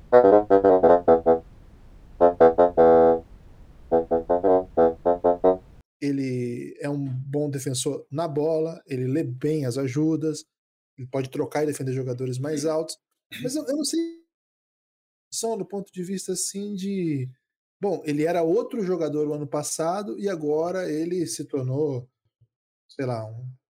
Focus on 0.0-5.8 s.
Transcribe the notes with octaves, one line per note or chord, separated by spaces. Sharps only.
B2
G2
G#2
G2
G2
F#2
E2
F2
E2
E2
F2
E2
F2
E2
E2
E2
F2
G2
F#2
E2
F2
F2
F#2